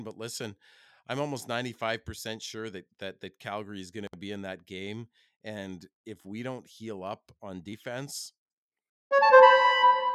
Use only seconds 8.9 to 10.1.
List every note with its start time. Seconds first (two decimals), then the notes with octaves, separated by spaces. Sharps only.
9.12 C#5
9.22 A5
9.32 C5
9.42 B5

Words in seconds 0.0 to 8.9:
But listen, I'm almost 95 percent sure that that that Calgary is going to be in that game, and if we don't heal up on defense,